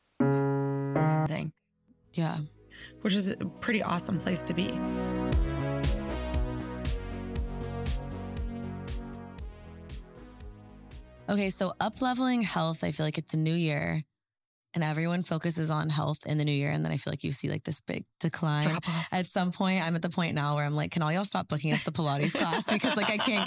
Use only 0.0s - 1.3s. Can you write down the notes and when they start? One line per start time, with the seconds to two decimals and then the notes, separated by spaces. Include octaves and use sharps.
0.20 C#3
0.96 D#3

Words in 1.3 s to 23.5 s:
thing, Yeah. which is a pretty awesome place to be. Okay, so up leveling health, I feel like it's a new year and everyone focuses on health in the new year. And then I feel like you see like this big decline. At some point, I'm at the point now where I'm like, can all y'all stop booking up the Pilates class? Because like I can't